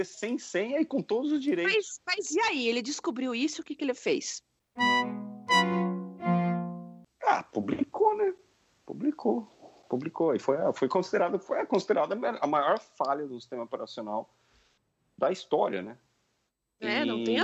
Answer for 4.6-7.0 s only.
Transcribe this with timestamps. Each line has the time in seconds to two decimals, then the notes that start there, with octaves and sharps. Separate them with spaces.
4.80 B2 G#3 B3 B5
5.50 F#3 C#4 F4 B4 B5
6.21 F3 A#3 F4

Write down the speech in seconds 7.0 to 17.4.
Ah, publicou, né? Publicou. Publicou. E foi, foi considerado, foi considerada a maior falha do sistema operacional da história, né? É, e, não tenha